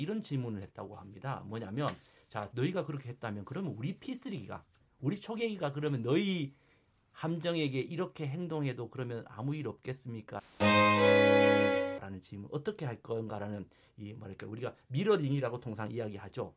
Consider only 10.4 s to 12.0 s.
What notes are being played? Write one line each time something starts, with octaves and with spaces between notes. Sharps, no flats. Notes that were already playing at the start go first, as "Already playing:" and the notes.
G#2 D#4 C5
C#4 B4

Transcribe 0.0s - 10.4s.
이런 질문을 했다고 합니다. 뭐냐면 자 너희가 그렇게 했다면 그러면 우리 P3기가 우리 초계기가 그러면 너희 함정에게 이렇게 행동해도 그러면 아무 일 없겠습니까?